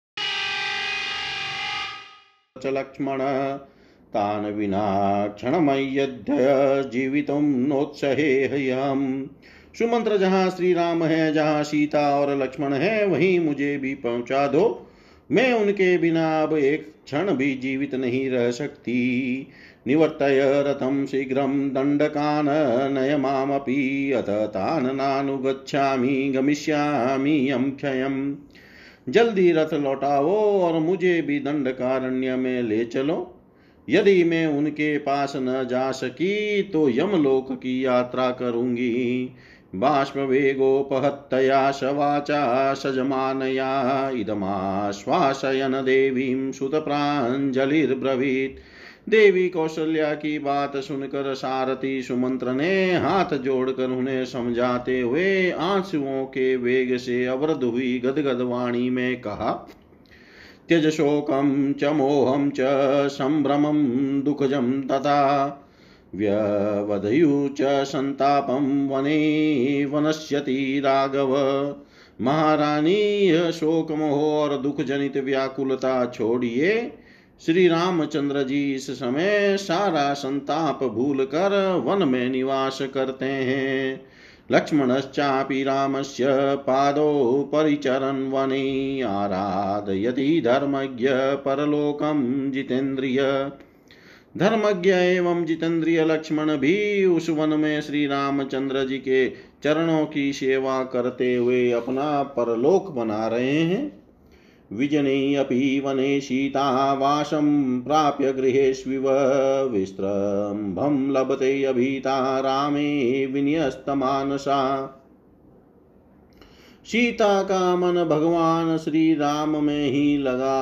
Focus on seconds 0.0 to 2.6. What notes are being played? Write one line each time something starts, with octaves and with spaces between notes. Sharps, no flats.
G4 G#4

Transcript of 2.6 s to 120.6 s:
च लक्ष्मण। तान् विना क्षणमय्यध्य जीवितुं नोत्सहे हम सुमंत्र जहाँ श्री राम है, जहाँ सीता और लक्ष्मण है, वहीं मुझे भी पहुँचा दो। मैं उनके बिना अब एक क्षण भी जीवित नहीं रह सकती। निवर्तय रथं शीघ्रं दण्डकान् नयमामपि अथ तान् नानुगच्छामि, गमिष्यामि यं क्षयम् जल्दी रथ लौटाओ और मुझे भी दंडकारण्य में ले चलो। यदि मैं उनके पास न जा सकी तो यमलोक की यात्रा करूँगी। बाष्पवेगोपहत्तया शवाचा सजमानया इदमाश्वासयन देवीं सुतप्राञ्जलिर्ब्रवीत्। देवी कौशल्या की बात सुनकर सारथी सुमंत्र ने हाथ जोड़कर उन्हें समझाते हुए आंसुओं के वेग से अवरुद्ध हुई गदगद वाणी में कहा त्यज शोकम च मोहम च संभ्रमं दुखजम तथा व्यवधयु च सन्तापं वने वनश्यति राघव। महारानी, यह और दुख जनित व्याकुलता छोड़िए। श्री रामचंद्र जी इस समय सारा संताप भूल कर वन में निवास करते हैं। लक्ष्मणश्चापि रामस्य पादौ परिचरन् वने आराधयति धर्मज्ञ परलोकं जितेन्द्रिय। धर्मज्ञ एवं जितेंद्रिय लक्ष्मण भी उस वन में श्री रामचंद्र जी के चरणों की सेवा करते हुए अपना परलोक बना रहे हैं। विजने अपि वने सीता वासं प्राप्य गृहेष्विव विस्त्रम्भं लभते अभीता रामे विन्यस्तमानसा। सीता का मन भगवान श्री राम में ही लगा